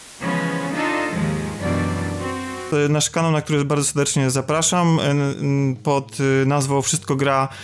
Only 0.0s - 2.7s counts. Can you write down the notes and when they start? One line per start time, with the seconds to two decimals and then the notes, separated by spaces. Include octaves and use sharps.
0.20 C#3 E3 F3 G#3 B3 C#4
0.73 D4 D#4 F4 A4 D#5
1.11 D#2 G#2 F3 G#3
1.58 F#2 B2 E3 G3 D4 D5
2.18 C4 F#4